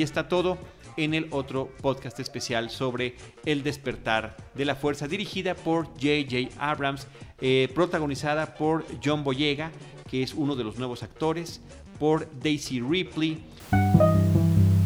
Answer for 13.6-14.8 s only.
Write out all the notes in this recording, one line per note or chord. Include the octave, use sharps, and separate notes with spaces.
G2 F#5
E3
D#5
G2
E3
G2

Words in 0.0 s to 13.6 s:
está todo en el otro podcast especial sobre el despertar de la fuerza dirigida por J.J. Abrams, eh, protagonizada por John Boyega, que es uno de los nuevos actores, por Daisy Ripley,